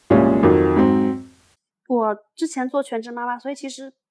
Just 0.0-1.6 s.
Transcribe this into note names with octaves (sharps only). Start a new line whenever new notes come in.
C2 A#2 F3 G#3 C#4
F2 D#3 F#3
G#2 F#3 C4